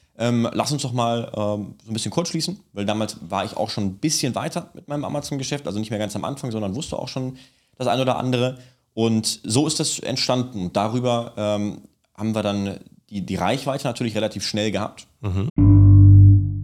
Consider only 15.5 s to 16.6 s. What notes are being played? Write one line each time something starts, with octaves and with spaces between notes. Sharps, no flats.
G1 D4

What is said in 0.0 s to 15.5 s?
ähm, lass uns doch mal ähm, so ein bisschen kurz schließen, weil damals war ich auch schon ein bisschen weiter mit meinem Amazon-Geschäft, also nicht mehr ganz am Anfang, sondern wusste auch schon das eine oder andere. Und so ist das entstanden. Darüber ähm, haben wir dann die, die Reichweite natürlich relativ schnell gehabt mhm.